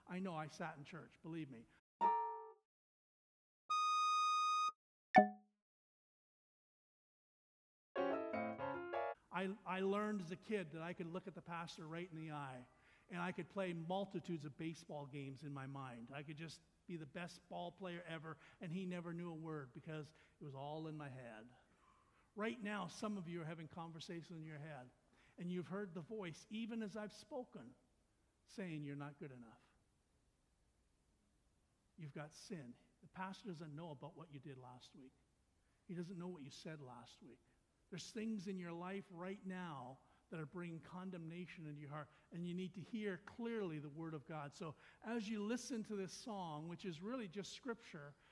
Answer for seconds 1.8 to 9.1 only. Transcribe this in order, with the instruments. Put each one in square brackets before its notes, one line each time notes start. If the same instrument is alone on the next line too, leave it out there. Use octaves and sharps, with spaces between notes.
[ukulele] G4 A4 A5 A#5
[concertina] D#6
[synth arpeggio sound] G#3 F#5 A6
[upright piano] F3 C#4 F#4 G4 C5 C#5
E4 A4 D#5 E6
A2 C4 D#5 F5 C#7
C#3 C#4 C5 A5
F4
A#4 C#5 D5 E5 F5 G#5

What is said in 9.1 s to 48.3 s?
I, I learned as a kid that I could look at the pastor right in the eye and I could play multitudes of baseball games in my mind. I could just be the best ball player ever, and he never knew a word because it was all in my head. Right now, some of you are having conversations in your head, and you've heard the voice, even as I've spoken, saying you're not good enough. You've got sin. The pastor doesn't know about what you did last week. He doesn't know what you said last week. There's things in your life right now that are bringing condemnation into your heart, and you need to hear clearly the Word of God. So, as you listen to this song, which is really just Scripture,